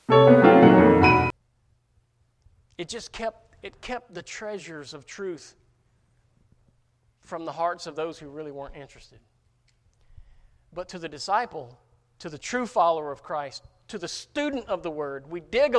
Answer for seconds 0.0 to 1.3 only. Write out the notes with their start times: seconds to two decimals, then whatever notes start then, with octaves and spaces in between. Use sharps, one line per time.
0.09 C3 A4 C#5
0.27 A#3 B3 B4
0.42 F#3 A3 C4 F4 G4
0.62 A#2 D#3 F#3 F#5
0.78 F2 D#3 A#3
1.01 E1 F#4 B5 D#7